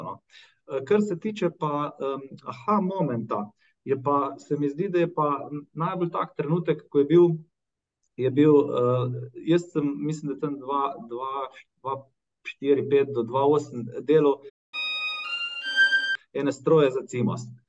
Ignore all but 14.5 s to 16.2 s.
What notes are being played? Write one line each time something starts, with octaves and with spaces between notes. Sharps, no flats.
D#6
F6
G6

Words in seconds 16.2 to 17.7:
ene stroje za CIMOS.